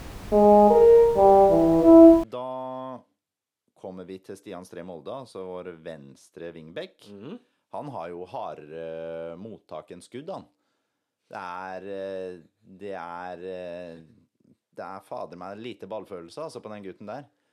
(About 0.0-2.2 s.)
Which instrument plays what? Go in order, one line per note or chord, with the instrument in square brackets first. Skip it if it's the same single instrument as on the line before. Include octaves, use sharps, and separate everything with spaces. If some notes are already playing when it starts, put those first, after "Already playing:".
[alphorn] G#3
A#4
G3
E3
E4